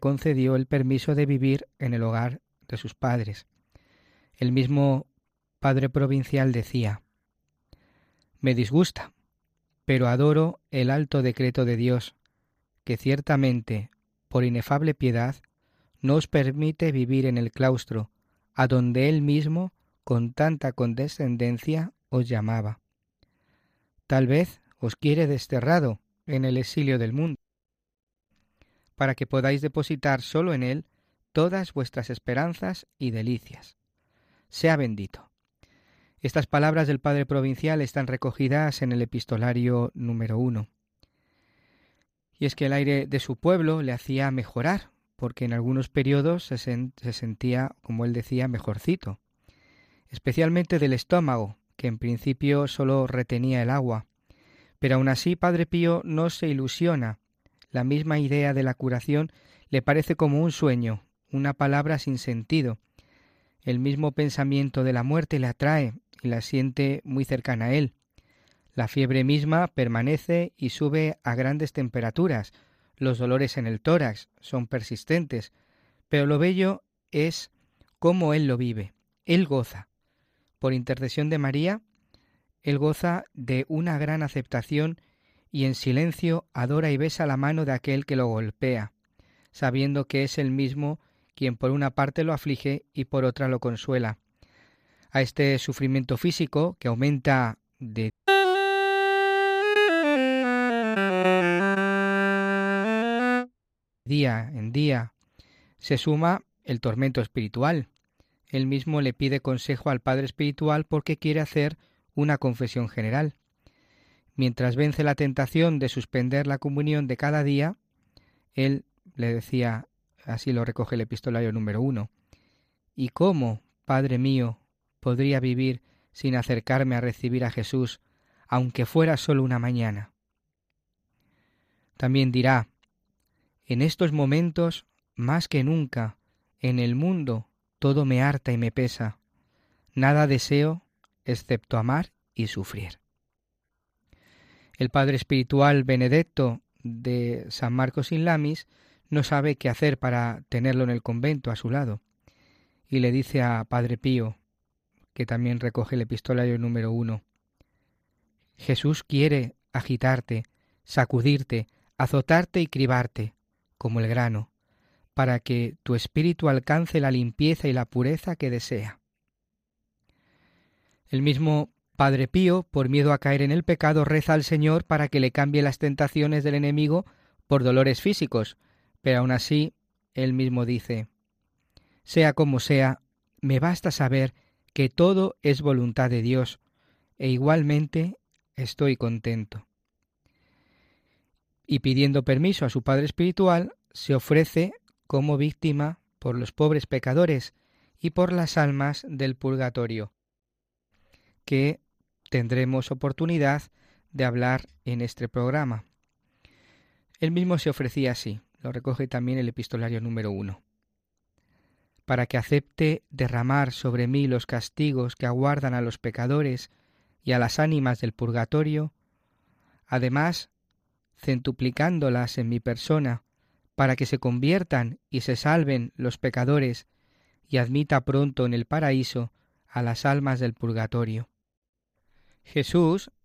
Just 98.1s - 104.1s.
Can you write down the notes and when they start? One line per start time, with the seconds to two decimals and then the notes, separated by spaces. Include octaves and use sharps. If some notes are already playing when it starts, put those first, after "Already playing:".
98.28 G4
98.45 F#4
98.55 G4
99.62 G#4
99.76 G#4
99.89 E4
100.03 D4
100.16 C4
100.43 B3
100.70 A#3
100.83 A3
100.96 G3
101.10 F#3
101.24 F#3
101.41 F3
101.60 G3
101.77 G3
102.85 A3
103.02 A#3
103.20 B3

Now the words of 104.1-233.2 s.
día en día, se suma el tormento espiritual. Él mismo le pide consejo al Padre Espiritual porque quiere hacer una confesión general. Mientras vence la tentación de suspender la comunión de cada día, él le decía, así lo recoge el epistolario número uno, ¿y cómo, Padre mío, podría vivir sin acercarme a recibir a Jesús, aunque fuera solo una mañana. También dirá, en estos momentos, más que nunca, en el mundo todo me harta y me pesa, nada deseo excepto amar y sufrir. El Padre Espiritual Benedetto de San Marcos in Lamis no sabe qué hacer para tenerlo en el convento a su lado, y le dice a Padre Pío, que también recoge el epistolario número uno. Jesús quiere agitarte, sacudirte, azotarte y cribarte, como el grano, para que tu espíritu alcance la limpieza y la pureza que desea. El mismo Padre Pío, por miedo a caer en el pecado, reza al Señor para que le cambie las tentaciones del enemigo por dolores físicos, pero aún así él mismo dice, Sea como sea, me basta saber que todo es voluntad de Dios, e igualmente estoy contento. Y pidiendo permiso a su Padre Espiritual, se ofrece como víctima por los pobres pecadores y por las almas del purgatorio, que tendremos oportunidad de hablar en este programa. Él mismo se ofrecía así, lo recoge también el epistolario número uno para que acepte derramar sobre mí los castigos que aguardan a los pecadores y a las ánimas del purgatorio, además centuplicándolas en mi persona, para que se conviertan y se salven los pecadores y admita pronto en el paraíso a las almas del purgatorio. Jesús